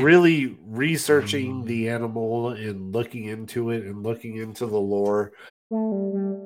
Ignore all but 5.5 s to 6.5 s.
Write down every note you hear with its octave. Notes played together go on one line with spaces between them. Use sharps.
A3
G3
G3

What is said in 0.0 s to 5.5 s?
really researching mm. the animal and looking into it and looking into the lore,